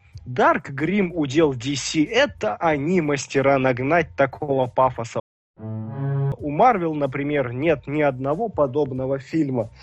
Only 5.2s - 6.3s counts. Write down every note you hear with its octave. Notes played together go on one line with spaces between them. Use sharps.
A2
C#3